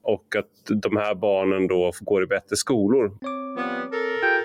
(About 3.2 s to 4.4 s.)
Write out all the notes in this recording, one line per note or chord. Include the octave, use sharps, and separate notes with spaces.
C4 C#5 D6
F3 G3 B3
A4 A#4
F4 G4 G#4 G5